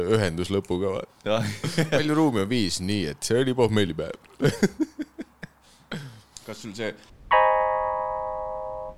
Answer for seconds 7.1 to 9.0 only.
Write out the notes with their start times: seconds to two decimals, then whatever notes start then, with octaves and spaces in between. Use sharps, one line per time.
7.31 C5 D#5 G#5 A#5 B5 C#6